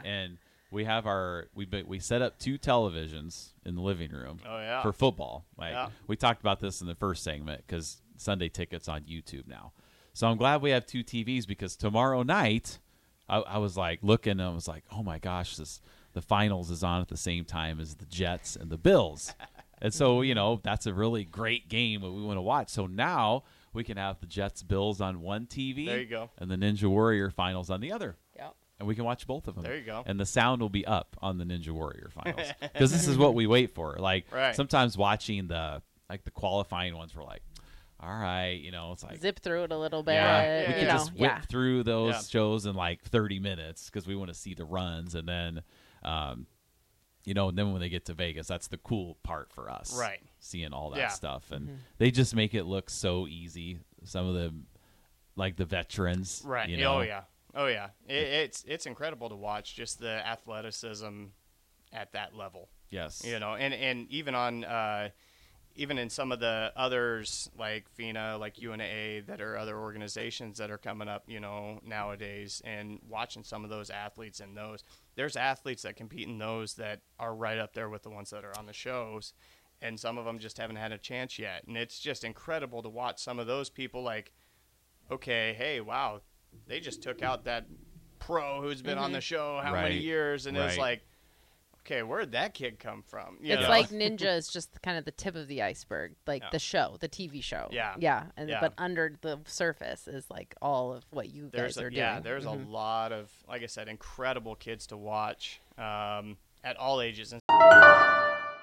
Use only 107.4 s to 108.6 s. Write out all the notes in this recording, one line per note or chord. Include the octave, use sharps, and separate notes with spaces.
A#5
E5
F#6
D5